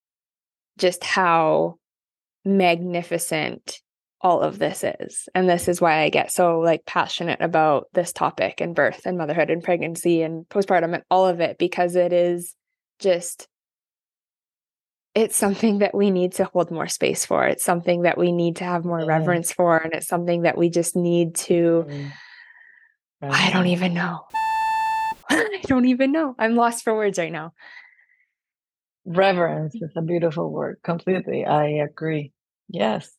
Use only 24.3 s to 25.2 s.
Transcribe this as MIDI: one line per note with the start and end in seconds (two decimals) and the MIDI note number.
24.34 25.11 81